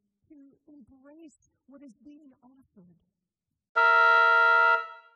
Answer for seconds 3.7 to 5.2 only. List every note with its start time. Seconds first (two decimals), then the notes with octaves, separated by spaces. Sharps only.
3.76 A#4 E5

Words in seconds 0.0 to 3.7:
to embrace what is being offered.